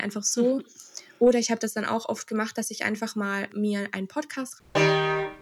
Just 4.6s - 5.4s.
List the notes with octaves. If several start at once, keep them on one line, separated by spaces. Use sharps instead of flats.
D#3 G3